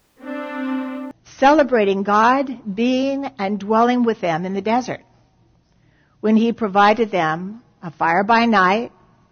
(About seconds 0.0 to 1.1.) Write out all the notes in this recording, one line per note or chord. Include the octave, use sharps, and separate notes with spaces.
C4 D4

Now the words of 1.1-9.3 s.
celebrating God being and dwelling with them in the desert. When He provided them a fire by night,